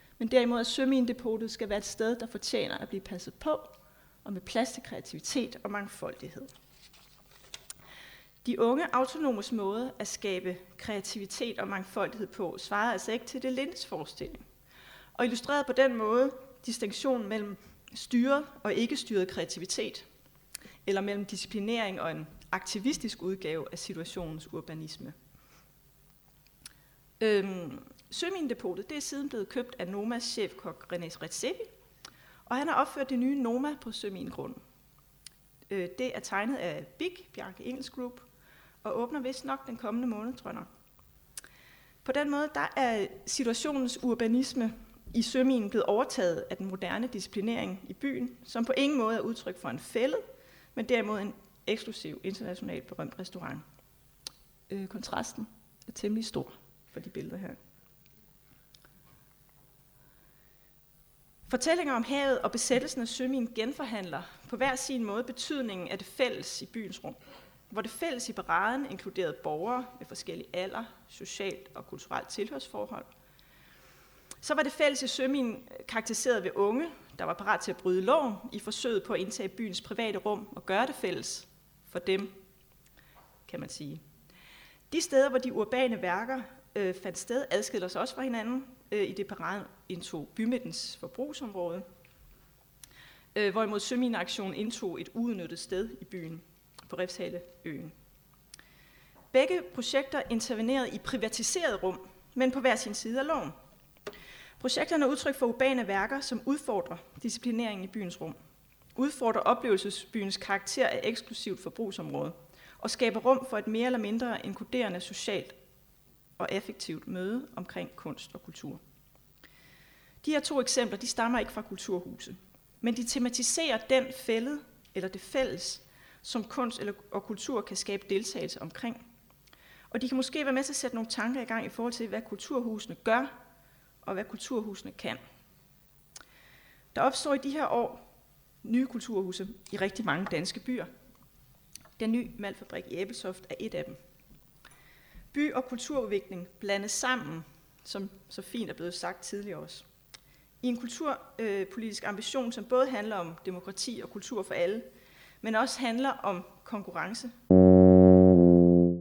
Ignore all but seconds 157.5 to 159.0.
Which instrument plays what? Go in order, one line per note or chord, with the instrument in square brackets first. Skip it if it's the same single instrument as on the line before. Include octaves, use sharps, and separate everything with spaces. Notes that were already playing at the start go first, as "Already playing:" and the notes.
Already playing: [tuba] F#2
F2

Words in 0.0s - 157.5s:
men derimod at søminedepotet skal være et sted, der fortjener at blive passet på, og med plads til kreativitet og mangfoldighed. De unge autonomes måde at skabe kreativitet og mangfoldighed på svarede altså ikke til det Lindes forestilling. Og illustrerede på den måde distinktionen mellem styret og ikke styret kreativitet, eller mellem disciplinering og en aktivistisk udgave af situationens urbanisme. Øhm, Sømindepotet det er siden blevet købt af Nomas chefkok René Redzepi, og han har opført det nye Noma på Sømingrunden. Øh, det er tegnet af Big, Bjarke Engels Group, og åbner vist nok den kommende måned, tror jeg nok. På den måde der er situationens urbanisme i søminen blevet overtaget af den moderne disciplinering i byen, som på ingen måde er udtryk for en fælde, men derimod en eksklusiv internationalt berømt restaurant. Øh, kontrasten er temmelig stor for de billeder her. Fortællinger om havet og besættelsen af sømin genforhandler på hver sin måde betydningen af det fælles i byens rum. Hvor det fælles i paraden inkluderede borgere med forskellige alder, socialt og kulturelt tilhørsforhold. Så var det fælles i sømin karakteriseret ved unge, der var parat til at bryde loven i forsøget på at indtage byens private rum og gøre det fælles for dem, kan man sige. De steder, hvor de urbane værker øh, fandt sted, adskilte sig også fra hinanden, øh, i det paraden indtog bymidtens forbrugsområde, øh, hvorimod Sømineaktionen indtog et uudnyttet sted i byen på Refshaleøen. Begge projekter intervenerede i privatiseret rum, men på hver sin side af loven. Projekterne er udtryk for urbane værker, som udfordrer disciplineringen i byens rum, udfordrer oplevelsesbyens karakter af eksklusivt forbrugsområde og skaber rum for et mere eller mindre inkluderende socialt og effektivt møde omkring kunst og kultur. De her to eksempler, de stammer ikke fra kulturhuse, men de tematiserer den fælde eller det fælles, som kunst eller, og kultur kan skabe deltagelse omkring. Og de kan måske være med til at sætte nogle tanker i gang i forhold til, hvad kulturhusene gør, og hvad kulturhusene kan. Der opstår i de her år nye kulturhuse i rigtig mange danske byer. Den nye malfabrik i Æbelsoft er et af dem. By- og kulturudvikling blandes sammen, som så fint er blevet sagt tidligere også. I en kulturpolitisk ambition, som både handler om demokrati og kultur for alle, men også handler om konkurrence,